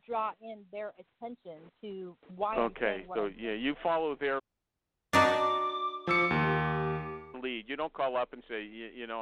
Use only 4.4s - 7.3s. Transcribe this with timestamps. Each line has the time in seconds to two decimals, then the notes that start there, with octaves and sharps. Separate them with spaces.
5.13 D4 D#4 F#4 D6
6.07 F3 D6 E6 C#7
6.31 D#2 G4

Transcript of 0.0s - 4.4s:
draw in their attention to why Okay, so yeah, you follow their